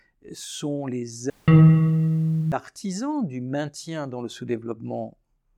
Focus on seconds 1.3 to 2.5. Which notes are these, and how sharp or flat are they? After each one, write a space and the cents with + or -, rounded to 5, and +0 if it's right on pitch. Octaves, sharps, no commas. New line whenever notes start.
D#3 +45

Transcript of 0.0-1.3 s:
sont les